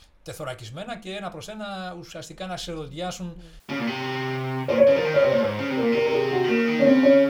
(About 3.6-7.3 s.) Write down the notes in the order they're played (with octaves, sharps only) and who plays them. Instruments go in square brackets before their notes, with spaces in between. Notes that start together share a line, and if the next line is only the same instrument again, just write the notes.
[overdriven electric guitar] C#3
A#2
C3
[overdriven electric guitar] A#2 [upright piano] C5
[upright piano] C#5
[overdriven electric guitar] C#3 [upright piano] C5
[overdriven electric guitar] F3 [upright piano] A#4
[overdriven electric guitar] D#3
[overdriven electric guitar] C#3 [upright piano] C#5
[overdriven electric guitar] C3 [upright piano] C5
[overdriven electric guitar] A#2 [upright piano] C#5
[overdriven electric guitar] G#2 [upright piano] C5
[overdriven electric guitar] C#3
C3
[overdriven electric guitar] A#2 [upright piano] A#4
[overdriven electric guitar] C3 [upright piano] A#4
[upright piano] A#4
G#4
F#4
[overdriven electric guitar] D#3
[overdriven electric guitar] C#3 [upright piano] A#3
[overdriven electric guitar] D#3
[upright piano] C#4
[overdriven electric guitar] C#3 [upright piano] C4
[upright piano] C#4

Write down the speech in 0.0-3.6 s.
τεθωρακισμένα και ένα προς ένα ουσιαστικά να ξεδοντιάσουν mm.